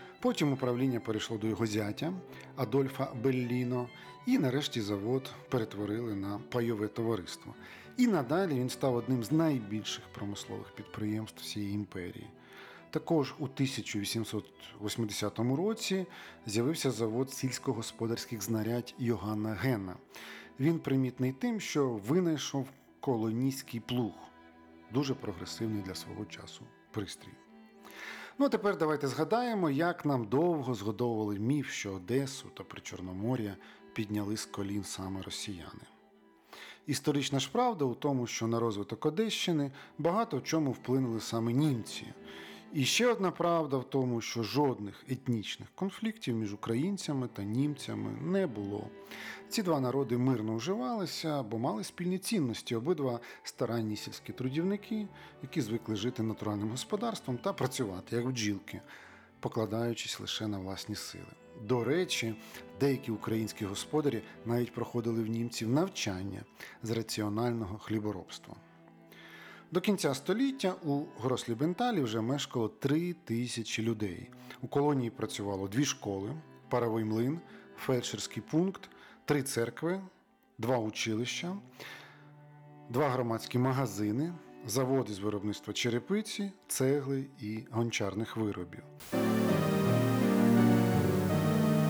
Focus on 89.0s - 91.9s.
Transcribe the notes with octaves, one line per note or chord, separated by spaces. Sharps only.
A2 F#3 C4 D5
G2 D#3 G3 D#5
A#2 G3 C4 D#5
A#2 G3 A#3 D4
A#2 F#3 A#3 D4 F#5
G2 D3 F#3
G2 D#3 A3 D#5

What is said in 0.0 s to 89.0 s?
Потім управління перейшло до його зятя Адольфа Белліно, і нарешті завод перетворили на пайове товариство. І надалі він став одним з найбільших промислових підприємств всієї імперії. Також у 1880 році з'явився завод сільськогосподарських знарядь Йоганна Гена. Він примітний тим, що винайшов колонійський плуг, дуже прогресивний для свого часу пристрій. Ну тепер давайте згадаємо, як нам довго згодовували міф, що Одесу та Причорномор'я підняли з колін саме росіяни. Історична ж правда у тому, що на розвиток Одещини багато в чому вплинули саме німці. І ще одна правда в тому, що жодних етнічних конфліктів між українцями та німцями не було. Ці два народи мирно вживалися, бо мали спільні цінності, обидва старанні сільські трудівники, які звикли жити натуральним господарством та працювати як бджілки, покладаючись лише на власні сили. До речі, деякі українські господарі навіть проходили в німців навчання з раціонального хліборобства. До кінця століття у Грослі-Бенталі вже мешкало три тисячі людей. У колонії працювало дві школи, паровий млин, фельдшерський пункт, три церкви, два училища, два громадські магазини, заводи з виробництва черепиці, цегли і гончарних виробів.